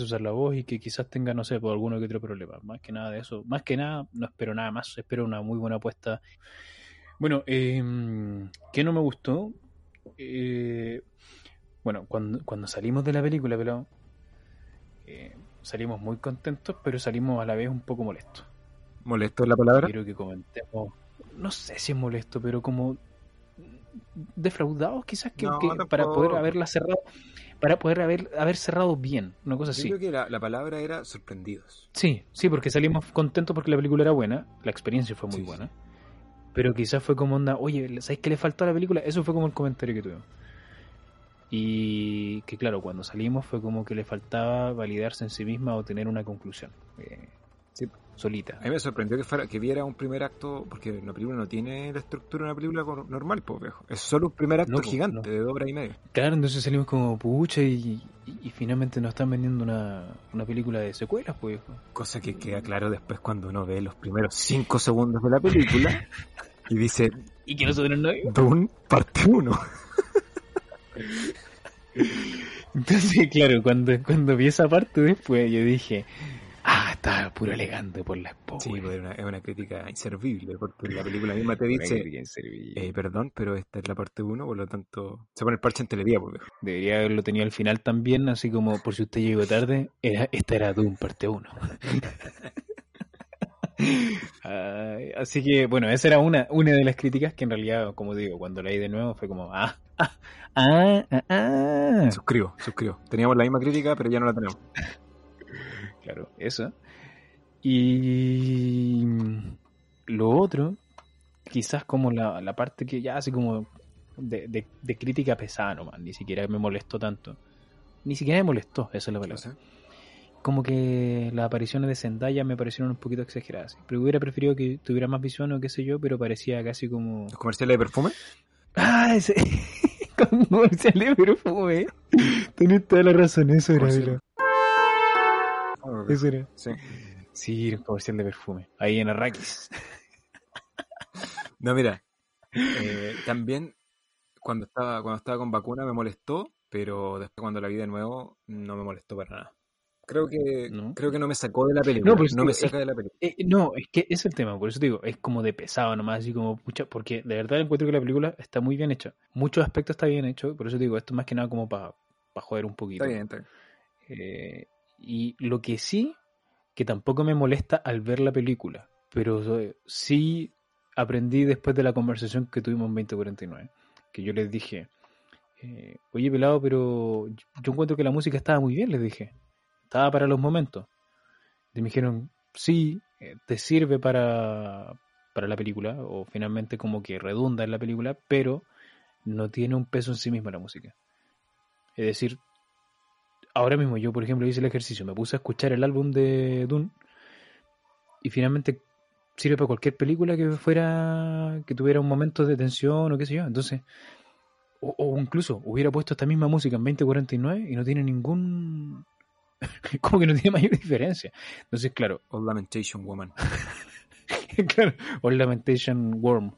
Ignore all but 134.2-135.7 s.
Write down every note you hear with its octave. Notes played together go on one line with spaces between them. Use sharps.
A4 C5
A#4
F#4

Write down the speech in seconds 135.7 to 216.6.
Eso era. Sí. Sí, un comercial de perfume. Ahí en Arrakis. No, mira, eh, también cuando estaba, cuando estaba con vacuna me molestó, pero después cuando la vi de nuevo no me molestó para nada. Creo que ¿No? creo que no me sacó de la película, No, no, pues, me es- saca de la película. Eh, no, es que es el tema, por eso te digo, es como de pesado nomás, así como pucha, porque de verdad encuentro que la película está muy bien hecha. Muchos aspectos está bien hecho, por eso te digo, esto es más que nada como para joder un poquito. Está bien, está bien. Eh, y lo que sí, que tampoco me molesta al ver la película, pero eh, sí aprendí después de la conversación que tuvimos en 2049, que yo les dije, eh, oye pelado, pero yo encuentro que la música estaba muy bien, les dije, estaba para los momentos. Y me dijeron, sí, eh, te sirve para, para la película, o finalmente como que redunda en la película, pero no tiene un peso en sí misma la música. Es decir, ahora mismo yo, por ejemplo, hice el ejercicio, me puse a escuchar el álbum de Dune y finalmente sirve para cualquier película que fuera, que tuviera un momento de tensión o qué sé yo. Entonces, o, o incluso hubiera puesto esta misma música en 2049 y no tiene ningún, como que no tiene mayor diferencia. Entonces, claro, Old Lamentation Woman. claro, All Lamentation Worm.